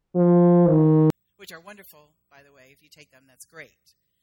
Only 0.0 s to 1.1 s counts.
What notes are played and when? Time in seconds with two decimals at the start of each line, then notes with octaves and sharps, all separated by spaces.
0.15 F3
0.66 D#3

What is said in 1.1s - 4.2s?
which are wonderful, by the way. If you take them, that's great.